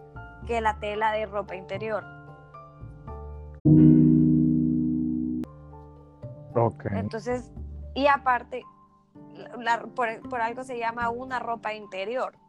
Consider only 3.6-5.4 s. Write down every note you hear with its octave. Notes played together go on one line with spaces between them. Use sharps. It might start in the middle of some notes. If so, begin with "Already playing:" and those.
D#2 D#3 F#3 B3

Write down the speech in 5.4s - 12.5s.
Entonces, y aparte, por, algo se llama una ropa interior.